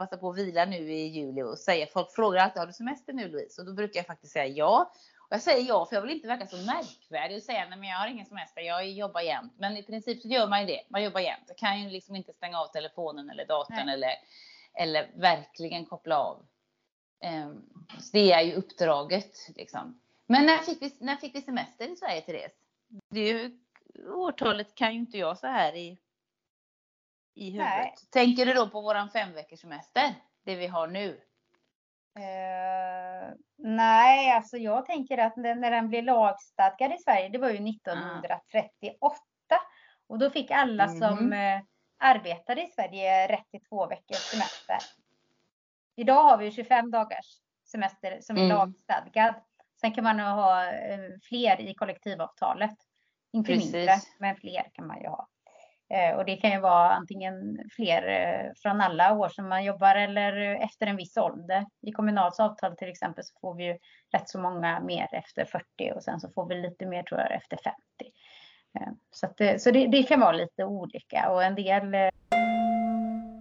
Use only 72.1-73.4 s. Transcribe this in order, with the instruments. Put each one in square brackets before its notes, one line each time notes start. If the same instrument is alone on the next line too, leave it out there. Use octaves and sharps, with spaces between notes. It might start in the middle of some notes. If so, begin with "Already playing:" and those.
[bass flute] A3 [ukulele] F5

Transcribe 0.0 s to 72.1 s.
passar på att vila nu i juli och säger, folk frågar alltid har du semester nu Louise? Och då brukar jag faktiskt säga ja. Och jag säger ja för jag vill inte verka så märkvärdig och säga nej men jag har ingen semester, jag jobbar jämt. Men i princip så gör man ju det, man jobbar jämt. Jag kan ju liksom inte stänga av telefonen eller datorn eller, eller verkligen koppla av. Um, så det är ju uppdraget liksom. Men när fick, vi, när fick vi semester i Sverige Therese? Det årtalet kan ju inte jag så här i, i huvudet. Nej. Tänker du då på våran fem veckors semester? Det vi har nu? Uh, nej, alltså jag tänker att när den blev lagstadgad i Sverige, det var ju 1938. Ah. Och då fick alla mm. som uh, arbetade i Sverige rätt till två veckors semester. Idag har vi 25 dagars semester som är mm. lagstadgad. Sen kan man ha uh, fler i kollektivavtalet. Inte Precis. mindre, men fler kan man ju ha. Eh, och det kan ju vara antingen fler eh, från alla år som man jobbar eller efter en viss ålder. I Kommunals avtal till exempel så får vi ju rätt så många mer efter 40 och sen så får vi lite mer tror jag efter 50. Eh, så, att, så det, det, kan vara lite olika och en del